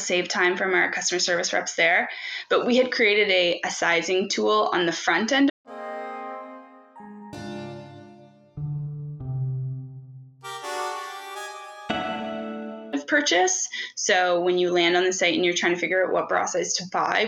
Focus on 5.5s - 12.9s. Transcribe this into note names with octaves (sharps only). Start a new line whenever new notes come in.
A#3 C4 G#4 D#5
G#3 G#5 A#5
G#2 C#3 G#3 D4 F4
D3
C3
G4 A#4
D4 F#4 G#4
G4
D#5 G#5
A3 D4 E4 E5 F#5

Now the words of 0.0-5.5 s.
save time from our customer service reps there. But we had created a, a, sizing tool on the front end